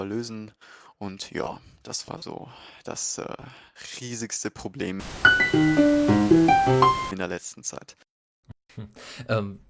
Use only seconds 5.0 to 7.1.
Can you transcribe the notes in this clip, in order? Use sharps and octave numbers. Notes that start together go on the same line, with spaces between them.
F#6
B6
D#3
D4
G#2
E3
G5
C3
C6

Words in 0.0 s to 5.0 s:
lösen. Und ja, das war so das äh, riesigste Problem